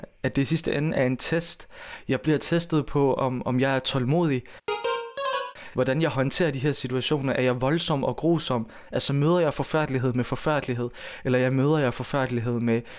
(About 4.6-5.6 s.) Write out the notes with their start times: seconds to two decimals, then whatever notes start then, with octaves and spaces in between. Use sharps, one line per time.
4.68 G#4 A#4
4.84 A#4 C5
5.17 C#5
5.25 C5
5.33 B4 C#5